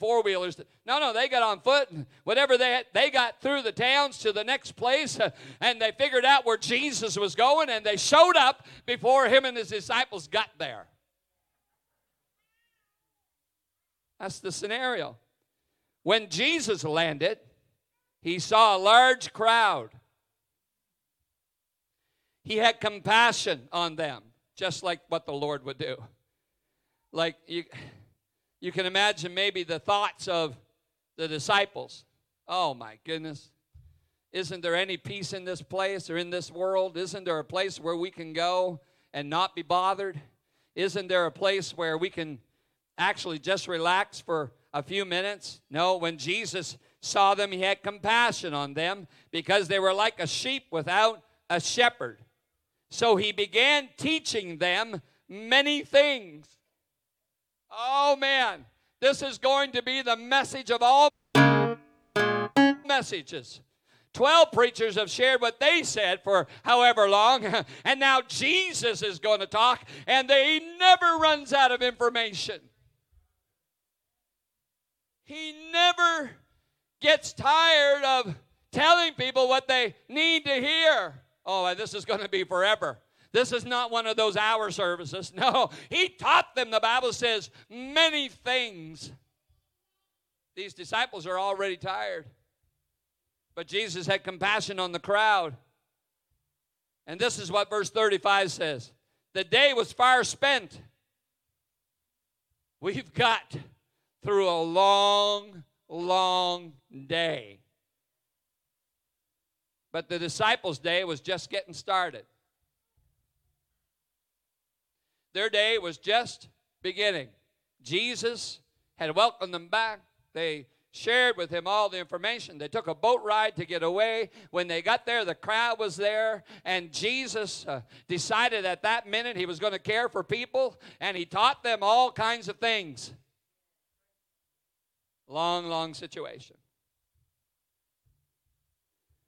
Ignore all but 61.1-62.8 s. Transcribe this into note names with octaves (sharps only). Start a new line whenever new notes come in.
C#3 G#3 A#3
A#2 G#3
C#4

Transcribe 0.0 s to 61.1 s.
four wheelers. No, no, they got on foot and whatever they had, they got through the towns to the next place uh, and they figured out where Jesus was going and they showed up before him and his disciples got there. That's the scenario. When Jesus landed, he saw a large crowd. He had compassion on them, just like what the Lord would do like you you can imagine maybe the thoughts of the disciples. Oh my goodness. Isn't there any peace in this place or in this world? Isn't there a place where we can go and not be bothered? Isn't there a place where we can actually just relax for a few minutes? No, when Jesus saw them, he had compassion on them because they were like a sheep without a shepherd. So he began teaching them many things. Oh man, this is going to be the message of all